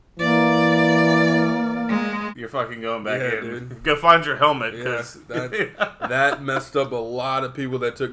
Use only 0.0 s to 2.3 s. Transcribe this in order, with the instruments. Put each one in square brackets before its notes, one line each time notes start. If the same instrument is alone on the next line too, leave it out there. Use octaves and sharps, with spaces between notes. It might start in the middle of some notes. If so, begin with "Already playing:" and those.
[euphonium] E3 [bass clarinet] A#3 [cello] D5
[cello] G#3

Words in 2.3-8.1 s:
"You're fucking going back Yeah, in. dude. Go find your helmet." Yeah, that, that messed up a lot of people that took